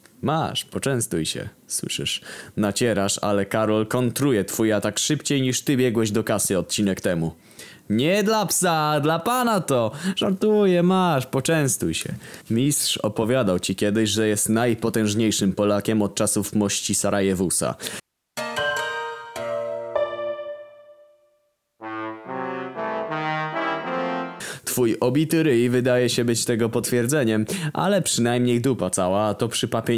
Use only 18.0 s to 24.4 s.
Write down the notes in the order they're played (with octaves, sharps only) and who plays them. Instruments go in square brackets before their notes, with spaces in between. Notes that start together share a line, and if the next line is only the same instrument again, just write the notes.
[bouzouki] A#3 D#5 A5
[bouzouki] D3 [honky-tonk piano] C6 G6 F#7
[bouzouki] A#4 D#5
[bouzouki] A#2 [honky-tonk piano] E5
[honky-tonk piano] D5
[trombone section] A2
C3 F#3
C2 E3 A3
D#3
D#3 G3 C#4 E4
F3 F#3 A3 A#3 C4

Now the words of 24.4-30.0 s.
Twój obity ryj wydaje się być tego potwierdzeniem, ale przynajmniej dupa cała, to przy papie